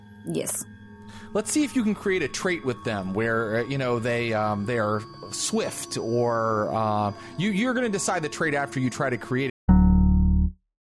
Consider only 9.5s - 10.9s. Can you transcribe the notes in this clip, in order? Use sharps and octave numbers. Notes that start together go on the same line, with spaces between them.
D1 F#3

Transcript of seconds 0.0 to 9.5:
Yes. Let's see if you can create a trait with them where uh, you know they um, they are swift, or uh, you you're going to decide the trait after you try to create